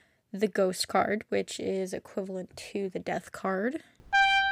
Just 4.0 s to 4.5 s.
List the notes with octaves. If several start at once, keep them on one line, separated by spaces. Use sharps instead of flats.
G5